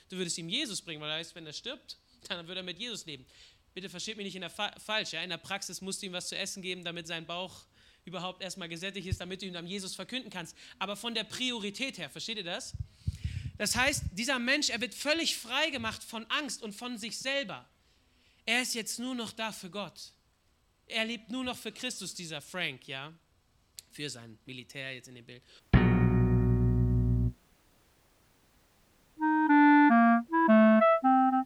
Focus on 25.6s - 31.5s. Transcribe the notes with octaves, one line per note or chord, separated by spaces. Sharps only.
A#1 B2 F#3
D#4
D4
A#3
E4
A3
E5
C4
C4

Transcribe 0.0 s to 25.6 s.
du würdest ihm Jesus bringen, weil er heißt, wenn er stirbt, dann würde er mit Jesus leben. Bitte versteht mich nicht in der Fa falsch. Ja? In der Praxis musst du ihm was zu essen geben, damit sein Bauch überhaupt erstmal gesättigt ist, damit du ihm dann Jesus verkünden kannst. Aber von der Priorität her, versteht ihr das? Das heißt, dieser Mensch, er wird völlig frei gemacht von Angst und von sich selber. Er ist jetzt nur noch da für Gott. Er lebt nur noch für Christus, dieser Frank, ja, für sein Militär jetzt in dem Bild.